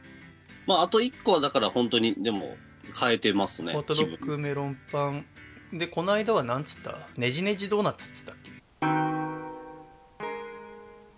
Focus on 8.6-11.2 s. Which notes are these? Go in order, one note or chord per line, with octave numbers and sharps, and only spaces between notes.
D#3 C4 D#4 F#4 B4 G5
G#3 A#4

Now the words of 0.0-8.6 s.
まあ、あと1個は、だから本当に、でも、変えてますね。ホットドッグメロンパン。でこの間はなんつった？ねじねじドーナツっつったっけ？